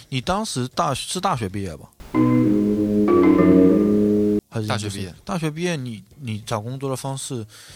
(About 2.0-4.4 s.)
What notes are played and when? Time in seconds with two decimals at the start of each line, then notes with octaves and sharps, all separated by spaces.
2.14 B2 D#4
2.45 G#2
2.76 G#2
3.08 F#2 F4
3.23 D#4
3.38 F#2 F3
3.70 G#2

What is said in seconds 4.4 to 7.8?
还是大学毕业？大学毕业，你你找工作的方式